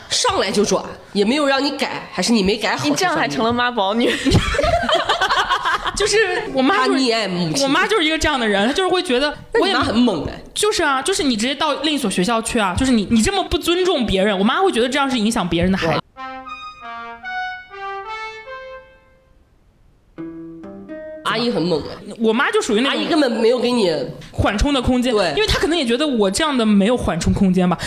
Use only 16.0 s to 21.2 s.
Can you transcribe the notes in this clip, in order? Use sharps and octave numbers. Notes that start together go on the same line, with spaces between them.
C4
D#6
A#3
F#5
G4
A4
C5
E3
G2
D#4